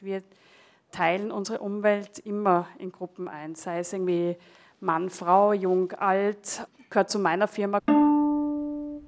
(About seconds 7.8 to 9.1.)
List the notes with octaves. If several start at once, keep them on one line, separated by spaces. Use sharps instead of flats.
D4